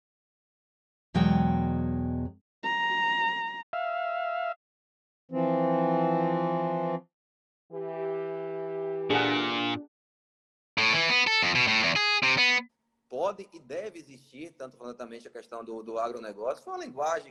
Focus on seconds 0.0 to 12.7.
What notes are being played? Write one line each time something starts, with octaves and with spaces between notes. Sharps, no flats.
E2 B2 F#3 G#3 G5
A#5
E5 F5
E3 F3 C4
E3 G4
A#2 D4 G#4 A4 F#5
A2
E3
B3
A4
F2
B2
A2
E2
G#4
C3
B3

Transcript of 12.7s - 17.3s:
podem e devem existir, tanto falando também a questão do, do agronegócio, foi uma linguagem